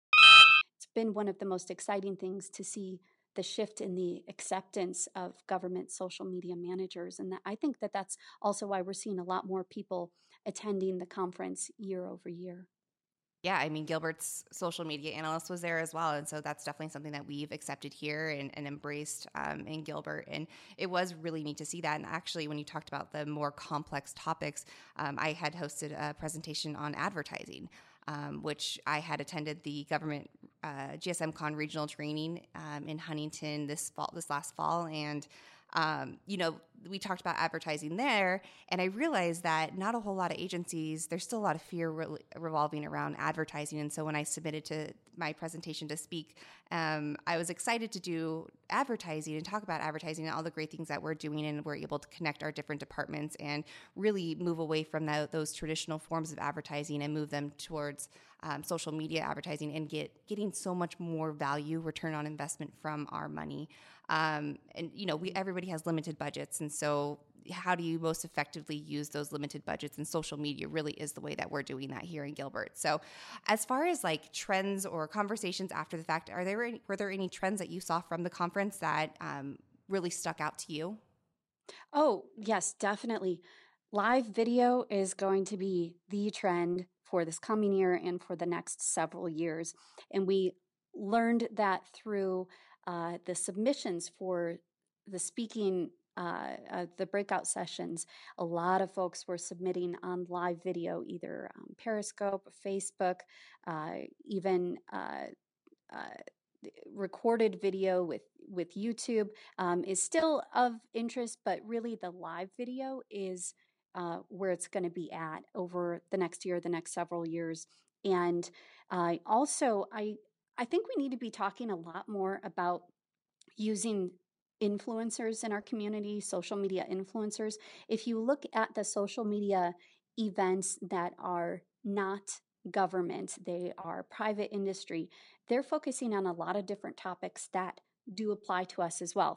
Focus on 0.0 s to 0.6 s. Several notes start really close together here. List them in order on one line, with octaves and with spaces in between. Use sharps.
D#6 E6 G6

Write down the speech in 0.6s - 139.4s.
It's been one of the most exciting things to see the shift in the acceptance of government social media managers. And I think that that's also why we're seeing a lot more people attending the conference year over year. Yeah, I mean, Gilbert's social media analyst was there as well. And so that's definitely something that we've accepted here and, and embraced um, in Gilbert. And it was really neat to see that. And actually, when you talked about the more complex topics, um, I had hosted a presentation on advertising um, which I had attended the government uh, GSMCon regional training um, in Huntington this fall, this last fall, and um, you know, we talked about advertising there, and I realized that not a whole lot of agencies, there's still a lot of fear re- revolving around advertising. And so when I submitted to my presentation to speak, um, I was excited to do advertising and talk about advertising and all the great things that we're doing. And we're able to connect our different departments and really move away from the, those traditional forms of advertising and move them towards um, social media advertising and get getting so much more value, return on investment from our money. Um, and you know, we everybody has limited budgets, and so how do you most effectively use those limited budgets? And social media really is the way that we're doing that here in Gilbert. So, as far as like trends or conversations after the fact, are there any, were there any trends that you saw from the conference that um, really stuck out to you? Oh yes, definitely. Live video is going to be the trend for this coming year and for the next several years, and we learned that through uh, the submissions for the speaking uh, uh, the breakout sessions, a lot of folks were submitting on live video, either um, Periscope, Facebook, uh, even uh, uh, recorded video with with YouTube um, is still of interest, but really the live video is where it's going to be at over the next year, the next several years, and also I I think we need to be talking a lot more about using influencers in our community, social media influencers. If you look at the social media events that are not government, they are private industry, they're focusing on a lot of different topics that do apply to us as well.